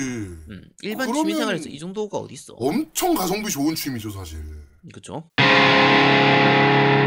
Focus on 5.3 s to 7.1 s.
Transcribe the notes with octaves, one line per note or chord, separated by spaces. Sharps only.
C#3 F3